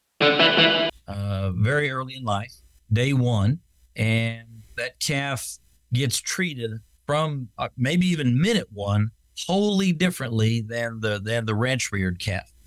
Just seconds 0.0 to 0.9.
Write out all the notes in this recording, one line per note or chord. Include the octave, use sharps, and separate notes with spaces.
D3
E3
E3